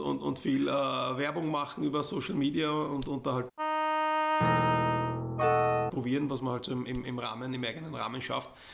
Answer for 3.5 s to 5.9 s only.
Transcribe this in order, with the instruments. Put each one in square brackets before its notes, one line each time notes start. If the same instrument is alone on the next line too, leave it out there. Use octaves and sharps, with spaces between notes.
[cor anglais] D#4
[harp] E1 A3 A#6
[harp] A4 F#5 C#6 [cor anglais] D#5